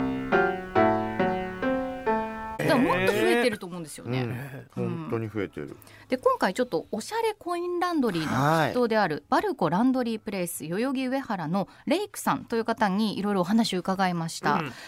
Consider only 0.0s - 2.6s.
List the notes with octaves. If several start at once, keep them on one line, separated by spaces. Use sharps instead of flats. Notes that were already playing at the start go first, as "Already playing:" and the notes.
Already playing: C2
F#3 F4 G4
A2 E4 F#4
F#3
C4
A3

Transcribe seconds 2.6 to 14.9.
だからもっと増えてると思うんですよね。うん本当に増えてる。で今回ちょっとおしゃれコインランドリーの筆頭であるバルコランドリープレイス代々木上原のレイクさんという方にいろいろお話を伺いました、うん